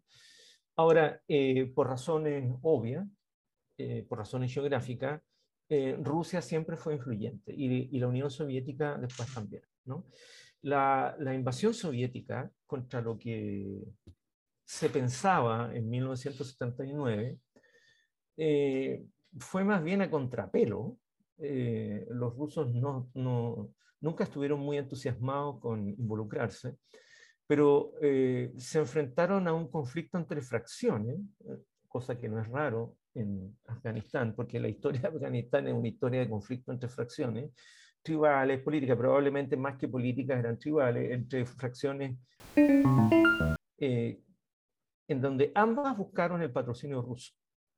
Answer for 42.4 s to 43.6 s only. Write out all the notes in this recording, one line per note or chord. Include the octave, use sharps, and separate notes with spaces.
D4
C#4
C3
A2
E4
F6
D#2